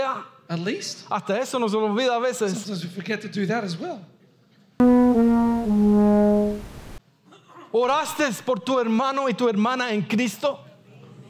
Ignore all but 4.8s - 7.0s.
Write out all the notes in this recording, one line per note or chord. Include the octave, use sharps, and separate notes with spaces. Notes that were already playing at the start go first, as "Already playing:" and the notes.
Already playing: B3
A#3
G#3